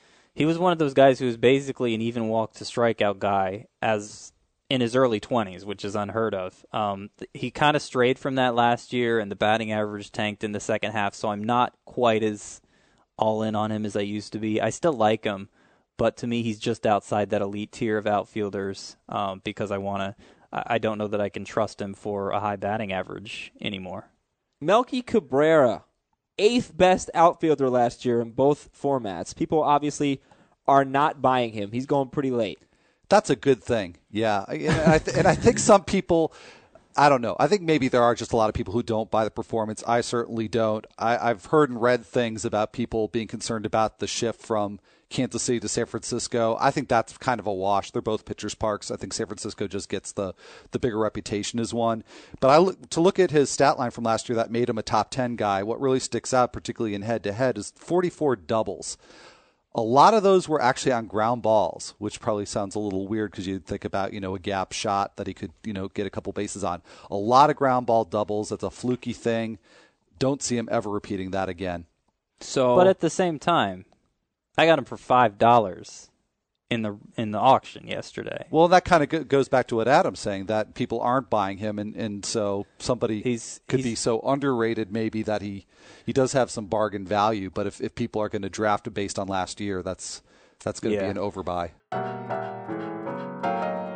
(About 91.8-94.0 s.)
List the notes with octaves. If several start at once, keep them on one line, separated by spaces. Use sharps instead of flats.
B2 G3 A#3 E5 F#5
A#2 G3 A#3 E5 F#5
A2 E3 G#3
C#3 F#3 B3
A2 F#3 A#3 F5 G5
D#5 F5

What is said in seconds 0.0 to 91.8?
he was one of those guys who was basically an even walk to strikeout guy as in his early 20s, which is unheard of. Um, he kind of strayed from that last year, and the batting average tanked in the second half. So I'm not quite as all in on him as I used to be. I still like him, but to me, he's just outside that elite tier of outfielders um, because I want to. I don't know that I can trust him for a high batting average anymore. Melky Cabrera, eighth best outfielder last year in both formats. People obviously are not buying him. He's going pretty late. That's a good thing. Yeah, and I, th- and I think some people, I don't know. I think maybe there are just a lot of people who don't buy the performance. I certainly don't. I, I've heard and read things about people being concerned about the shift from Kansas City to San Francisco. I think that's kind of a wash. They're both pitchers parks. I think San Francisco just gets the the bigger reputation as one. But I look to look at his stat line from last year that made him a top ten guy. What really sticks out, particularly in head to head, is 44 doubles. A lot of those were actually on ground balls, which probably sounds a little weird because you'd think about, you know, a gap shot that he could, you know, get a couple bases on. A lot of ground ball doubles. That's a fluky thing. Don't see him ever repeating that again. So, But at the same time, I got him for five dollars in the in the auction yesterday. Well, that kind of goes back to what Adam's saying that people aren't buying him, and, and so somebody He's- could he's- be so underrated maybe that he he does have some bargain value. But if, if people are going to draft based on last year, that's that's going to Yeah. be an overbuy.